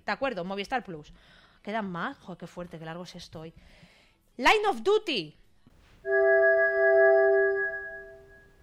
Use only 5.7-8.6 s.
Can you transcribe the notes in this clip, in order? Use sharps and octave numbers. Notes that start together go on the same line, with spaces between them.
G4 E5 G#6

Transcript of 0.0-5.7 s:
¿De acuerdo? Movistar Plus. ¿Quedan más? Joder, qué fuerte, qué largo es esto hoy. Line of Duty.